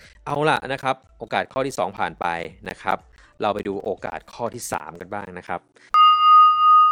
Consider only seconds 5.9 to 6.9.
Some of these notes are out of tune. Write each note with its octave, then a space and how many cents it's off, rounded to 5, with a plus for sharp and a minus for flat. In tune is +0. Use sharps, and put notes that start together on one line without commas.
D#6 -5